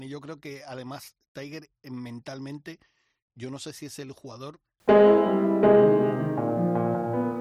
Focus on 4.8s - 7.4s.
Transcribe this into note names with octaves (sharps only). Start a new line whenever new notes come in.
G#3 C4
E4
G3
E4
C3 G#3
D#3
C3
D#3
A#2
F3
A#2
A#2
B3